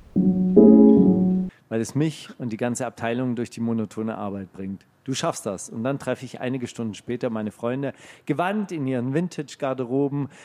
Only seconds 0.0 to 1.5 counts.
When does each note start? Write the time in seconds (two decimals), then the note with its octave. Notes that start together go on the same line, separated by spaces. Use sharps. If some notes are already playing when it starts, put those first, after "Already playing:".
0.16 F#3
0.56 A3 C#4 E4 G#4
0.97 F#3